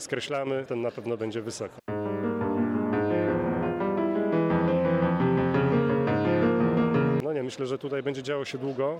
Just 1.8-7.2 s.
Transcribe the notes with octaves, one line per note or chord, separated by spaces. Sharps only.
G#2
G3
A#3
G2
A#2
G#3
G#2
F3
E1
E2
F4
G3
E4
G#3
E3
F2
C4
E3
F2
C3
F2
C#3
A#3
C#3
G#2
F3
A#3
E2
A#3
C#3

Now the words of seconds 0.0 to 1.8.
skreślamy, ten na pewno będzie wysoko.